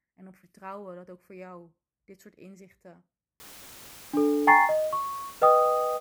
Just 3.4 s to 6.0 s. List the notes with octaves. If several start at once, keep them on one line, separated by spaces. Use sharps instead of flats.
D4 A4
G5 G#5 A#5 C#6 A6 C7
D#5
C#6
B4 D#5 G5 D#6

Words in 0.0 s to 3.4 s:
En op vertrouwen dat ook voor jou dit soort inzichten